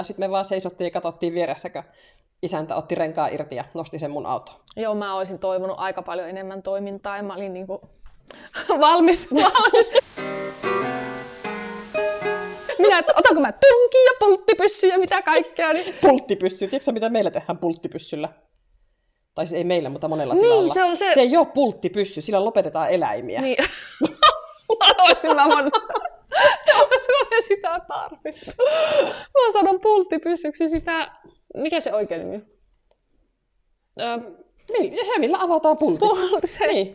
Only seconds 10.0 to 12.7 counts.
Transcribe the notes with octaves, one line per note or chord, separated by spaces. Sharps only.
D#3 G3 C4
A#2 G3 F#4 G4 B4
C3 A3 B3
F#3 G#3 A#4
G#4 D#5
F#3 G#4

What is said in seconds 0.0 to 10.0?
sitten me vaan seisottiin ja katsottiin vieressäkö isäntä otti renkaa irti ja nosti sen mun auto. Joo, mä olisin toivonut aika paljon enemmän toimintaa ja mä olin niinku valmis, valmis.